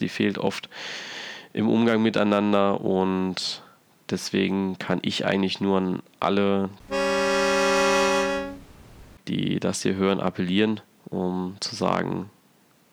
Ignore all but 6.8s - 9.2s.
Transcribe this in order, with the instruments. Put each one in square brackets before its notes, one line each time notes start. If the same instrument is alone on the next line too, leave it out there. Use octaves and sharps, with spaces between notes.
[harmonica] G3 C#4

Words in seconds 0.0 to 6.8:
die fehlt oft im Umgang miteinander und deswegen kann ich eigentlich nur an alle,